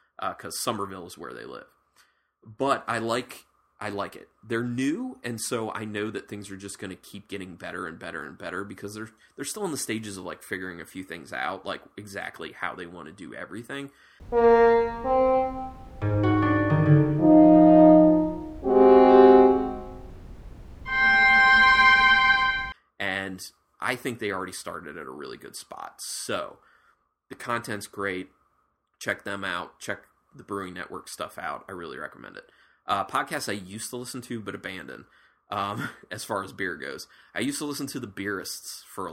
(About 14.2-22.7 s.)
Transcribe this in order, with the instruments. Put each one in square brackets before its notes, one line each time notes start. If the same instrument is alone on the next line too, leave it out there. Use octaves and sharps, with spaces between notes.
[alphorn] A#3
C4
[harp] G#2
F#4
D4
D#3
D3
[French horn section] F3 D#4
G#3 C4 F#4 G4
[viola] G5 C6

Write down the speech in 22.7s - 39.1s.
And I think they already started at a really good spot. So the content's great. Check them out. Check the Brewing Network stuff out. I really recommend it. Uh, podcasts I used to listen to but abandoned. Um, as far as beer goes, I used to listen to the Beerists for a